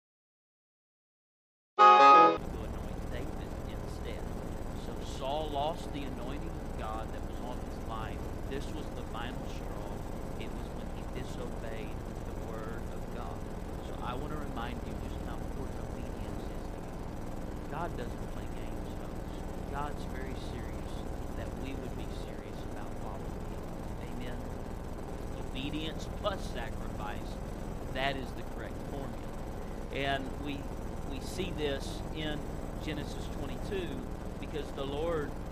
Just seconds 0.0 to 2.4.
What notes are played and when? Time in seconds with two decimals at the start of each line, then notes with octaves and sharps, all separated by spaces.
1.79 G#3 C4 F#4 G#4 D#6
1.98 C#3
2.12 G#2 B2 E3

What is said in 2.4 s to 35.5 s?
to go anoint David instead." So Saul lost the anointing of God that was on his life. This was the final straw. It was when he disobeyed the word of God. So I want to remind you just how important obedience is to God. God doesn't play games, folks. God's very serious that we would be serious about following Him. Amen. Obedience plus sacrifice. That is the correct formula. And we we see this in Genesis 22 because the Lord